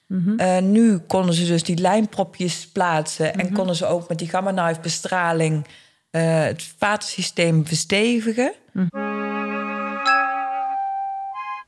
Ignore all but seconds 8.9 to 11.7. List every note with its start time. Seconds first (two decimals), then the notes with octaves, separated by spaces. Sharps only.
8.93 G#3 C#4 D#6
10.06 G5 E6 G#6 E7
11.31 G#5 C6